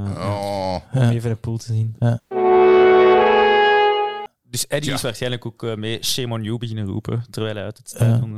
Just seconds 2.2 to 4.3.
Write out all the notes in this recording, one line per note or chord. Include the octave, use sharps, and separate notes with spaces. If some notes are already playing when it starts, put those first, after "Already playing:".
B2 A3 F#4
G#4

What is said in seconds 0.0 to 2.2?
Oh, om Ja. even de pool te zien.